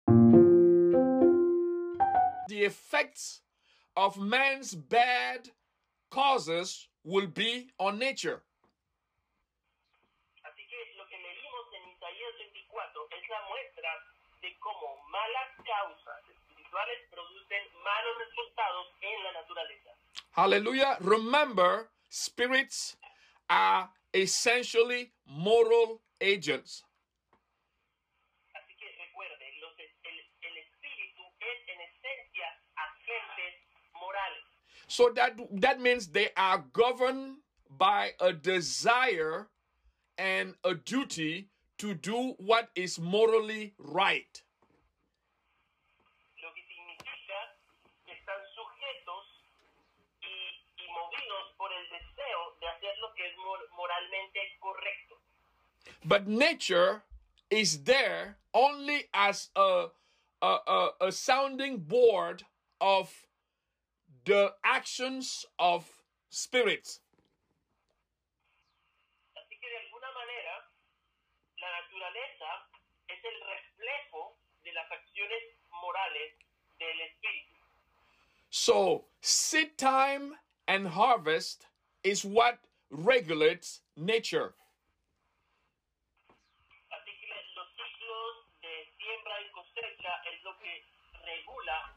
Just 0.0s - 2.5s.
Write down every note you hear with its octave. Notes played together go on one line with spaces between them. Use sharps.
A#2
F3
C4
F4
G5
F#5